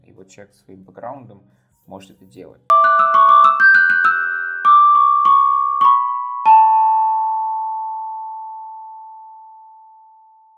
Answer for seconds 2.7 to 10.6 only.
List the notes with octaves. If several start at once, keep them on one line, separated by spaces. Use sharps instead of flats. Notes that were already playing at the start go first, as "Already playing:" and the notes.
Already playing: E5 D6
F#6
E6
C#6
D6
E6
G6
F#6
F#6
E6
D6
C#6
C#6
C#6
B5
A5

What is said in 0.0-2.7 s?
И вот человек своим бэкграундом может это делать.